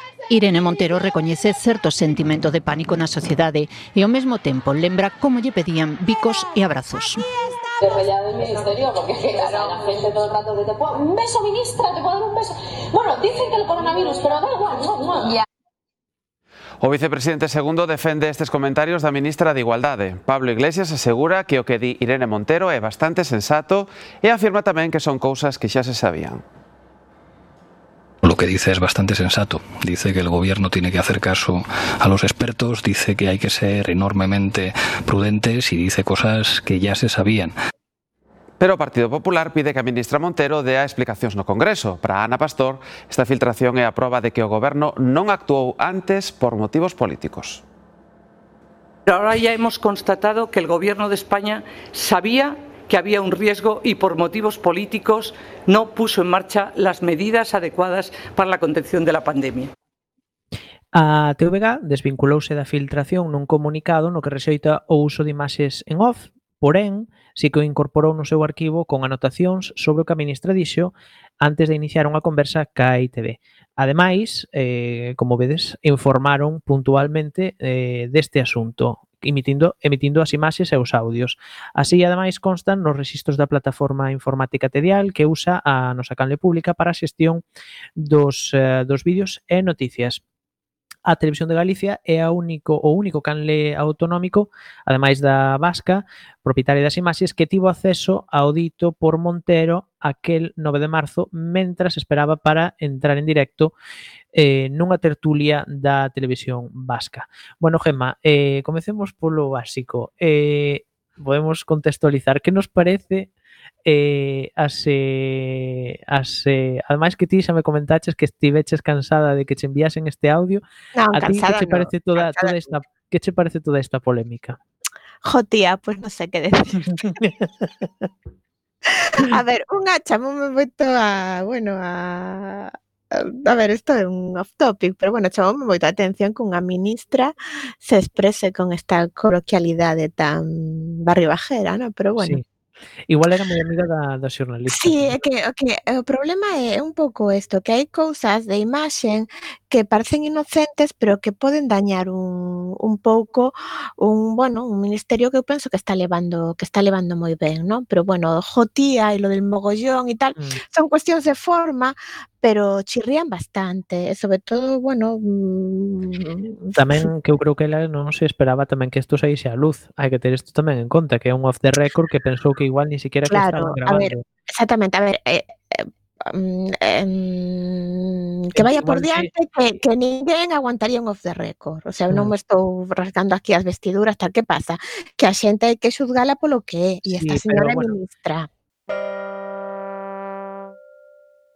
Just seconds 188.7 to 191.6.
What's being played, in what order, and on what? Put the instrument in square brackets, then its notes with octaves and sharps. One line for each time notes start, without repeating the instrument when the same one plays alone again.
[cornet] G3 [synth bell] C5 D5 F6 [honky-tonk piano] D#5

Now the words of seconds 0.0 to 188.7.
Irene Montero recoñece certo sentimento de pánico na sociedade e ao mesmo tempo lembra como lle pedían bicos e abrazos. Desarrollado el ministerio, porque claro. la gente todo el rato de te puedo, un beso, ministra, te puedo dar un beso. Bueno, dicen que el coronavirus, pero da igual, no, no. Ya. O vicepresidente segundo defende estes comentarios da ministra de Igualdade. Pablo Iglesias asegura que o que di Irene Montero é bastante sensato e afirma tamén que son cousas que xa se sabían lo que dice es bastante sensato. Dice que el gobierno tiene que hacer caso a los expertos, dice que hay que ser enormemente prudentes y dice cosas que ya se sabían. Pero o Partido Popular pide que a ministra Montero dea explicacións no Congreso. Para Ana Pastor, esta filtración é a proba de que o goberno non actuou antes por motivos políticos. Pero ahora ya hemos constatado que el gobierno de España sabía que había un riesgo y por motivos políticos no puso en marcha las medidas adecuadas para la contención de la pandemia. A TVG desvinculouse da filtración nun comunicado no que rexeita o uso de imaxes en off, porén, si que o incorporou no seu arquivo con anotacións sobre o que a ministra dixo antes de iniciar unha conversa ca ITV. Ademais, eh, como vedes, informaron puntualmente eh, deste asunto emitindo, emitindo as imaxes e os audios. Así, ademais, constan nos registros da plataforma informática tedial que usa a nosa canle pública para a xestión dos, eh, dos vídeos e noticias a Televisión de Galicia é a único o único canle autonómico, ademais da Vasca, propietaria das imaxes, que tivo acceso ao dito por Montero aquel 9 de marzo, mentras esperaba para entrar en directo eh, nunha tertulia da televisión vasca. Bueno, Gemma, eh, comecemos polo básico. Eh, podemos contextualizar que nos parece eh, as, eh, as, eh, ademais que ti xa me comentaches que estiveches cansada de que che enviasen este audio, non, a ti que che parece no, toda, toda esta que che parece toda esta polémica? Jo, tía, pois pues non sei que decir. a ver, unha chamoume moito a, bueno, a, Eh, a ver, isto é un off topic, pero bueno, chamoume moita atención que unha ministra se exprese con esta coloquialidade tan barrio bajera, ¿no? Pero bueno. Sí. Igual era moi amiga da, da xornalista. Sí, é que, o que o problema é un pouco isto, que hai cousas de imaxe que parecen inocentes, pero que poden dañar un, un pouco un, bueno, un ministerio que eu penso que está levando que está levando moi ben, non? Pero bueno, Jotía e lo del mogollón e tal, Mm. son cuestións de forma, pero chirrían bastante, e sobre todo, bueno, mm, Tamén que eu creo que ela non se esperaba tamén que isto saíse á luz. Hai que ter isto tamén en conta, que é un off the record que pensou que igual ni siquiera que Claro, estaban a ver, grabando. exactamente, a ver, eh, eh, mm, que vaya por diante que, que ninguén aguantaría un off the record. O sea, non mm. me estou rasgando aquí as vestiduras, tal que pasa, que a xente hai que xuzgala polo que é, e esta sí, señora bueno, ministra.